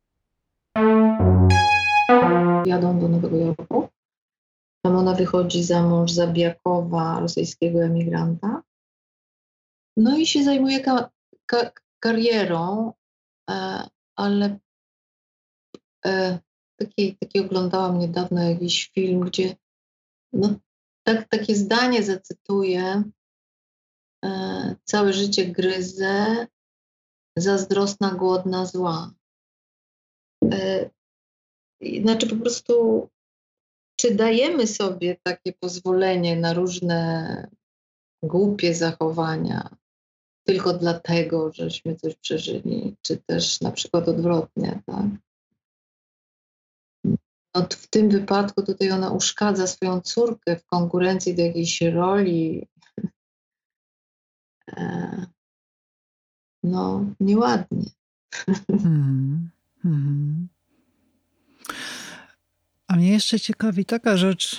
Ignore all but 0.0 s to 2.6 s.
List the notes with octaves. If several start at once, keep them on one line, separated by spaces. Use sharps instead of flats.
A3
F#2
G#5
B3
F3